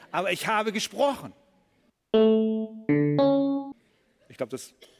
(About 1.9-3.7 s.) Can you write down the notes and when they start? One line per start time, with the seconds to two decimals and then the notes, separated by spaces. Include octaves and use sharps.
2.14 A3
2.89 D3
3.19 C#4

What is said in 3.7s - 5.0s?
Ich glaube, das